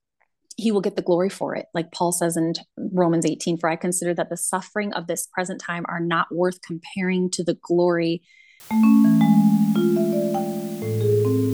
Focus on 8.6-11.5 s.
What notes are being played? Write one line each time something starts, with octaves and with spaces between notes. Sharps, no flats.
A3
C#4
E3
G#3
F4
E5
D5
G5
A2
G#4
C4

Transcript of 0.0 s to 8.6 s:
he will get the glory for it. Like Paul says in Romans 18, for I consider that the suffering of this present time are not worth comparing to the glory